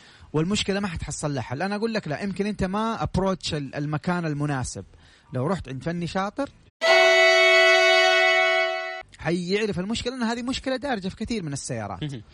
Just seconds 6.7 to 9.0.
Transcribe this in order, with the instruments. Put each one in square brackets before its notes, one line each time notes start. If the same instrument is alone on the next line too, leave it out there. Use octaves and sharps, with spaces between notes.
[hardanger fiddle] F#4 E5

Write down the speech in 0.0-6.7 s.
والمشكلة ما حتحصل لها. حل أنا أقول لك لا يمكن أنت ما أبروتش المكان المناسب. لو رحت عند فني شاطر